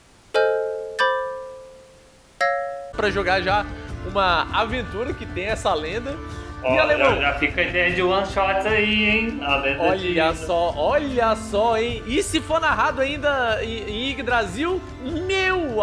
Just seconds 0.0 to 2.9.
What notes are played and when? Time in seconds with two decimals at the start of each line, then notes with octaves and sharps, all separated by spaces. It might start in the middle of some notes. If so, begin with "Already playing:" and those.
0.34 A4 C5 D#5 G#5 F6 G6
0.99 C5 B5 D6 G6 A6
2.41 C#5 F5 E6 G#6 A#6